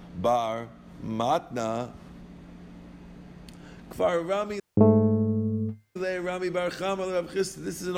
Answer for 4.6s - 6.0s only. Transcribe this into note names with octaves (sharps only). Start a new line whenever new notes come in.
G#2 A3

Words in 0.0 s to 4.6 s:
Bar Matna. Kfar Rami